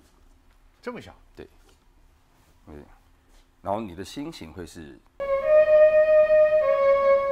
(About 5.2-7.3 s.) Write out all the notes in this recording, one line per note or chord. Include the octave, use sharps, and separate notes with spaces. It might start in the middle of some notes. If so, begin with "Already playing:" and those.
Already playing: C#5
D#5
D#5
C#5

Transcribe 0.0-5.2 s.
这么小，对，对。然后你的心情会是，